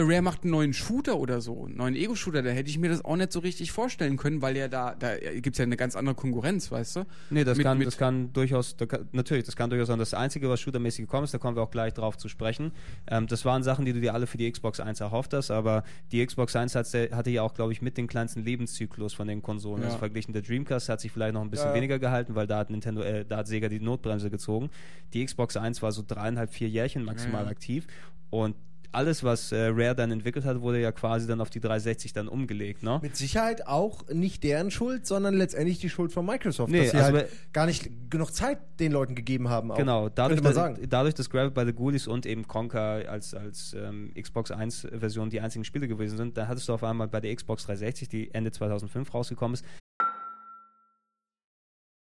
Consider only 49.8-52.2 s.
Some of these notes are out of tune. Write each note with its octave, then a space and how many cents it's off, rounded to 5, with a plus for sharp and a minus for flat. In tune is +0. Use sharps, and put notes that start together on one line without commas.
E6 +45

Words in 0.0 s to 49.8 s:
äh, Rare macht einen neuen Shooter oder so, einen neuen Ego-Shooter, da hätte ich mir das auch nicht so richtig vorstellen können, weil ja da, da gibt's ja eine ganz andere Konkurrenz, weißt du? Nee, das Mit- kann, mit- das kann durchaus, da kann, natürlich, das kann durchaus sein. Das Einzige, was shootermäßig gekommen ist, da kommen wir auch gleich drauf zu sprechen. Ähm, das waren Sachen, die du dir alle für die Xbox 1 erhofft hast, aber die Xbox 1 hat, hatte ja auch, glaube ich, mit den kleinsten Lebenszyklus von den Konsolen. Ja. Also verglichen der Dreamcast hat sich vielleicht noch ein bisschen Ja, weniger gehalten, weil da hat Nintendo, äh, da hat Sega die Notbremse gezogen. Die Xbox 1 war so dreieinhalb, vier Jährchen maximal ja. aktiv und alles, was äh, Rare dann entwickelt hat, wurde ja quasi dann auf die 360 dann umgelegt, ne? Mit Sicherheit auch nicht deren Schuld, sondern letztendlich die Schuld von Microsoft, Nee, dass sie also halt gar nicht genug Zeit den Leuten gegeben haben. Auch, Genau, dadurch, sagen. dadurch, dass Gravel by the Ghoulies und eben Conker als, als ähm, Xbox 1 Version die einzigen Spiele gewesen sind, da hattest du auf einmal bei der Xbox 360, die Ende 2005 rausgekommen ist,